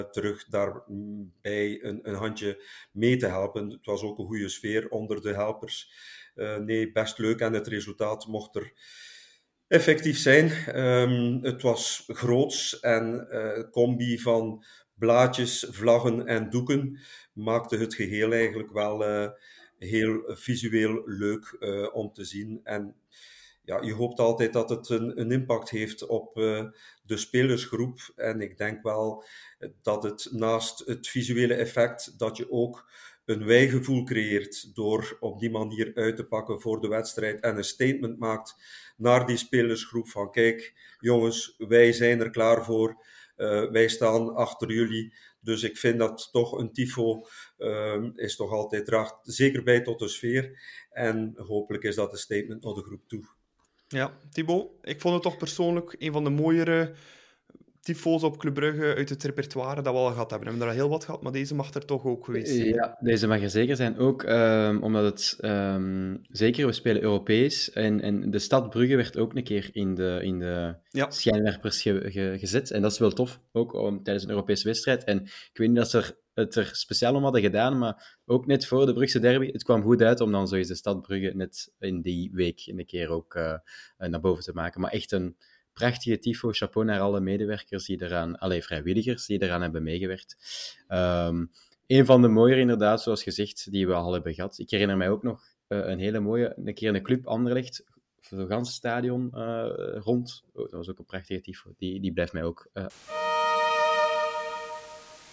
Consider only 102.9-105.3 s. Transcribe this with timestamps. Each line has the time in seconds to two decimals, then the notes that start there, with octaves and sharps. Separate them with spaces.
103.12 A#4 D#5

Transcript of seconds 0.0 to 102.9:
terug daarbij een, een, handje mee te helpen. Het was ook een goede sfeer onder de helpers. Uh, nee, best leuk en het resultaat mocht er effectief zijn. Um, het was groots en combi van blaadjes, vlaggen en doeken maakte het geheel eigenlijk wel heel visueel leuk om te zien. En ja, je hoopt altijd dat het een, een impact heeft op uh, de spelersgroep. En ik denk wel dat het naast het visuele effect, dat je ook een wijgevoel creëert door op die manier uit te pakken voor de wedstrijd en een statement maakt naar die spelersgroep van kijk jongens, wij zijn er klaar voor, uh, wij staan achter jullie. Dus ik vind dat toch een tifo uh, is toch altijd draagt zeker bij tot de sfeer. En hopelijk is dat een statement naar de groep toe. Ja, Thibaut, ik vond het toch persoonlijk een van de mooiere tyfo's op Club Brugge uit het repertoire dat we al gehad hebben. We hebben er al heel wat gehad, maar deze mag er toch ook geweest zijn. Ja, deze mag er zeker zijn. Ook um, omdat het... Um, zeker, we spelen Europees. En, en de stad Brugge werd ook een keer in de, in de ja. schijnwerpers ge, ge, gezet. En dat is wel tof, ook om, tijdens een Europese wedstrijd. En ik weet niet dat ze er, het er speciaal om hadden gedaan, maar ook net voor de Brugse derby, het kwam goed uit om dan zo eens de stad Brugge net in die week een keer ook uh, naar boven te maken. Maar echt een prachtige tifo. Chapeau naar alle medewerkers die eraan, alle vrijwilligers die eraan hebben meegewerkt. Um, een van de mooiere, inderdaad, zoals gezegd, die we al hebben gehad. Ik herinner mij ook nog uh, een hele mooie, een keer in een club Anderlecht, voor het ganse stadion uh, rond. Oh, dat was ook een prachtige tifo. Die, die blijft mij ook uh,